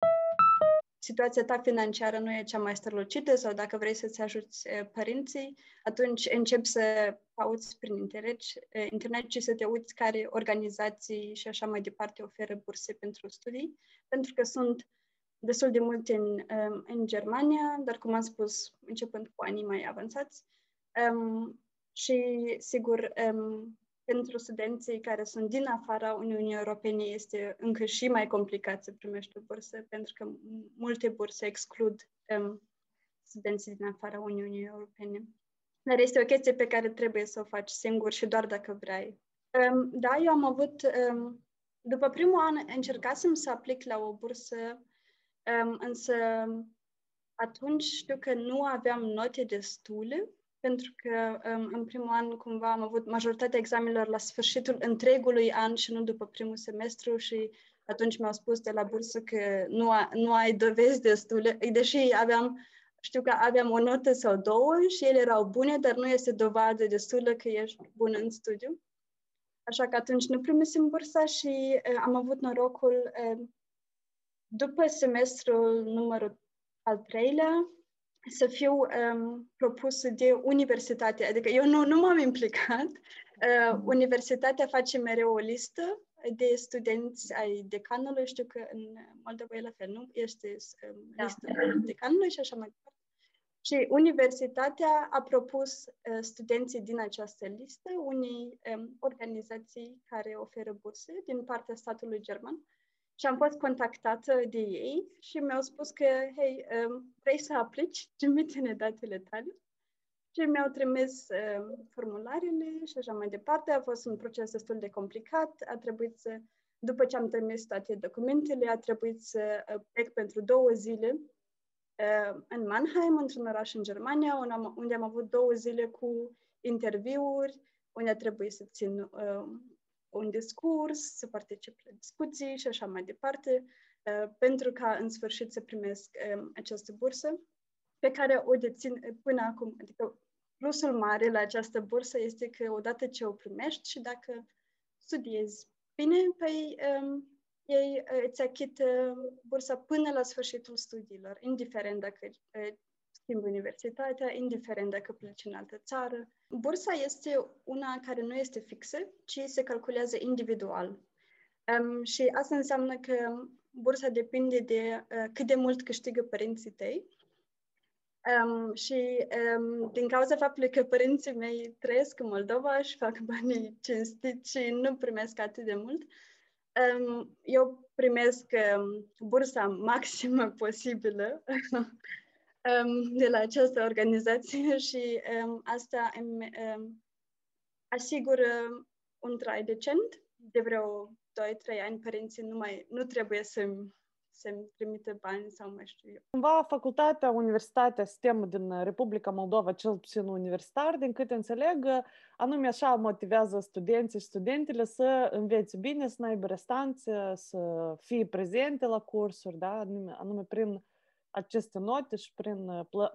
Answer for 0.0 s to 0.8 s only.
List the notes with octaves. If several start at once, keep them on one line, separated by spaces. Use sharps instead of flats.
E5
E6
D#5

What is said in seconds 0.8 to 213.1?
situația ta financiară nu e cea mai strălucită sau dacă vrei să-ți ajuți părinții, atunci începi să cauți prin internet, internet și să te uiți care organizații și așa mai departe oferă burse pentru studii, pentru că sunt destul de multe în, în Germania, dar cum am spus, începând cu anii mai avansați. Um, și, sigur, um, pentru studenții care sunt din afara Uniunii Europene este încă și mai complicat să primești o bursă, pentru că multe burse exclud um, studenții din afara Uniunii Europene. Dar este o chestie pe care trebuie să o faci singur și doar dacă vrei. Um, da, eu am avut, um, după primul an, încercasem să aplic la o bursă, um, însă atunci știu că nu aveam note destule pentru că um, în primul an cumva am avut majoritatea examenelor la sfârșitul întregului an și nu după primul semestru și atunci mi-au spus de la bursă că nu, a, nu ai dovezi destule, deși aveam, știu că aveam o notă sau două și ele erau bune, dar nu este dovadă destulă că ești bun în studiu. Așa că atunci nu primisem bursa și uh, am avut norocul uh, după semestrul numărul al treilea, să fiu um, propusă de universitate. Adică eu nu, nu m-am implicat. Uh, universitatea face mereu o listă de studenți ai decanului. Știu că în Moldova e la fel, nu? Este um, da. listă da. decanului și așa mai departe. Și universitatea a propus uh, studenții din această listă unei um, organizații care oferă burse din partea statului german și am fost contactată de ei și mi-au spus că, hei, um, vrei să aplici? Trimite-ne datele tale. Și mi-au trimis um, formularele și așa mai departe. A fost un proces destul de complicat. A trebuit să, după ce am trimis toate documentele, a trebuit să uh, plec pentru două zile uh, în Mannheim, într-un oraș în Germania, unde am, unde am avut două zile cu interviuri, unde a trebuit să țin uh, un discurs, să particip la discuții și așa mai departe, uh, pentru ca în sfârșit să primesc um, această bursă pe care o dețin până acum. Adică plusul mare la această bursă este că odată ce o primești și dacă studiezi bine, păi um, ei uh, îți achită bursa până la sfârșitul studiilor, indiferent dacă uh, schimbi universitatea, indiferent dacă pleci în altă țară. Bursa este una care nu este fixă, ci se calculează individual. Um, și asta înseamnă că bursa depinde de uh, cât de mult câștigă părinții tăi. Um, și um, din cauza faptului că părinții mei trăiesc în Moldova și fac banii cinstit și nu primesc atât de mult, um, eu primesc um, bursa maximă posibilă um, de la această organizație și um, asta îmi um, asigură un trai decent. De vreo 2-3 ani părinții nu, mai, nu trebuie să-mi să-mi trimită bani sau mai știu eu. Cumva facultatea, universitatea, sistemul din Republica Moldova, cel puțin universitar, din câte înțeleg, anume așa motivează studenții și studentele să învețe bine, să n-aibă restanțe, să fie prezente la cursuri, da? anume, anume prin aceste note și prin uh,